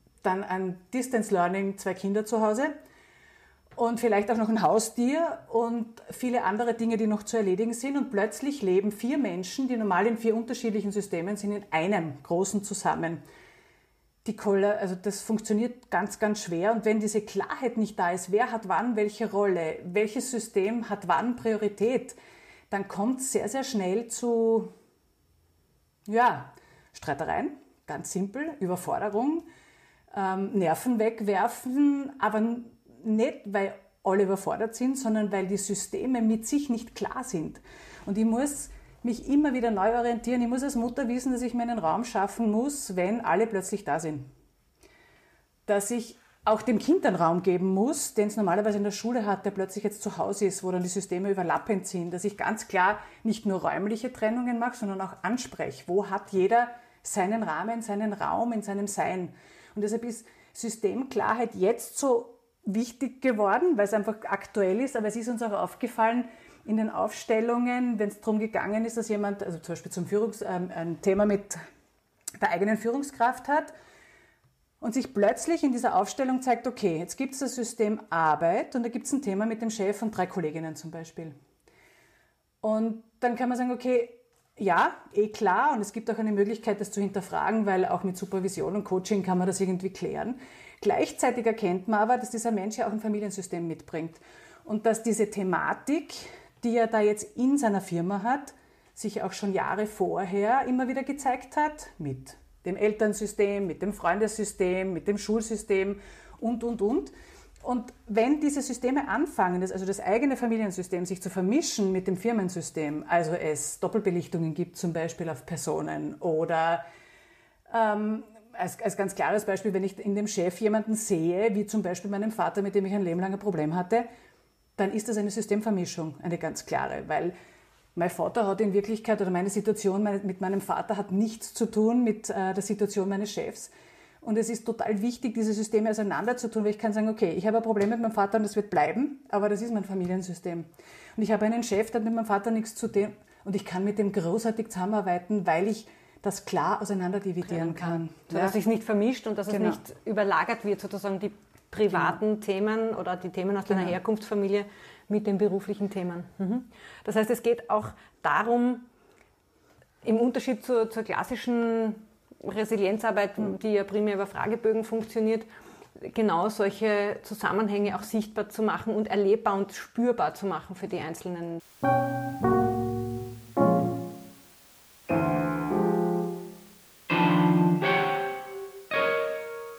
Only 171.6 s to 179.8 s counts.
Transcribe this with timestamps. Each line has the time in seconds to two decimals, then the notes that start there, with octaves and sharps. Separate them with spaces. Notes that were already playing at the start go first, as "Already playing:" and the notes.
171.82 B2 C#4 G5
172.41 C2 A2 A#3 F#4
173.57 A#2 F3 G#3 C#4 F4
175.09 D2 E3 C5 D#7
175.70 F3 G#3 G4
177.10 D#3 F3 D4 B4 C5
177.82 G4 C5 C#5 E5 F#5 G5
178.91 A#4 C#5 D#5